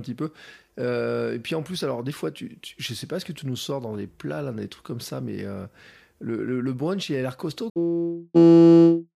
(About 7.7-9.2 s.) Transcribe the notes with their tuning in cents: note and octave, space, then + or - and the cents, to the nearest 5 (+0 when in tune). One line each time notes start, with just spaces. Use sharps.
E3 +45
E3 +25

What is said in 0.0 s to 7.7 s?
petit peu. Euh, et puis en plus, alors des fois, tu, je sais pas ce que tu nous sors dans des plats, là, des trucs comme ça, mais le, brunch, il a l'air costaud